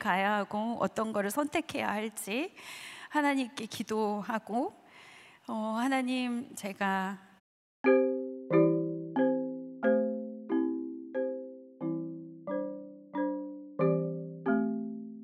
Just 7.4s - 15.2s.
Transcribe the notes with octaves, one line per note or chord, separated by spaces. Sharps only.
C4 G4 C5
E3 G3 E4 G4 D5
C4 G4 C5
A3 C4 G4 C5
C4 E4 G4
C4 G4 C5
E3 G3 C4 E4
G3 D4 C5
G3 D4 C5
E3 G3 C4 G4 D5
A3 C4 G4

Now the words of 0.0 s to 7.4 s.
가야 하고 어떤 거를 선택해야 할지 하나님께 기도하고 어, 하나님 제가